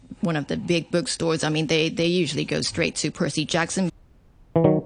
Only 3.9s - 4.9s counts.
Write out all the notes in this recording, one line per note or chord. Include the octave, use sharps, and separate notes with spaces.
E3
D#3 F#3